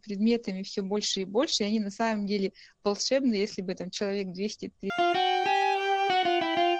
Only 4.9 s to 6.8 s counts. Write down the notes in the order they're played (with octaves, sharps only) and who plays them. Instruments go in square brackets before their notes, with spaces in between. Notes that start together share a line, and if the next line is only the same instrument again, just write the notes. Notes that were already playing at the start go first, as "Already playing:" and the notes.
Already playing: [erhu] F5
[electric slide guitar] F4
[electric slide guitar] F#4 [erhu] G5
[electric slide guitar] G4 [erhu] G#5
[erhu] G5
[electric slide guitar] F#4 [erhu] F#5
[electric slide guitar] F4
[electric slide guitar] E4 [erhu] G5
[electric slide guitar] F4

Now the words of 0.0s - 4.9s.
предметами все больше и больше, и они на самом деле волшебные, если бы там человек 200-300